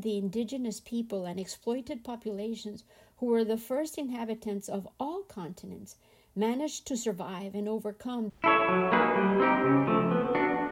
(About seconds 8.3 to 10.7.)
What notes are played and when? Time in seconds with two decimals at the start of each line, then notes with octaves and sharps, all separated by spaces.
8.44 E4 A4 C#5
8.68 F#3
8.92 A#3 D#4 G#4 B4
9.16 G3
9.40 C4 D#4 G4
9.64 C#3
9.87 F3 A3
10.11 B3
10.35 D4 F#4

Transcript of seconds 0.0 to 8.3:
the indigenous people and exploited populations who were the first inhabitants of all continents managed to survive and overcome